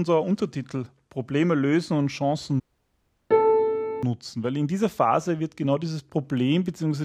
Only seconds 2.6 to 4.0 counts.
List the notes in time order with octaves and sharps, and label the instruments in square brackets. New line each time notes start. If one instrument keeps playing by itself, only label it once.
[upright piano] A4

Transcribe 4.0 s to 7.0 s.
nutzen, weil in dieser Phase wird genau dieses Problem bzw.